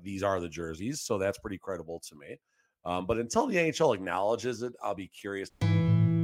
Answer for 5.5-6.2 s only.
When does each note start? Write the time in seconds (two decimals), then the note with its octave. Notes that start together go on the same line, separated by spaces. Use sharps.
5.61 G#2 E3
5.88 A2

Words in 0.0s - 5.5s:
these are the jerseys. So that's pretty credible to me. Um, but until the NHL acknowledges it, I'll be curious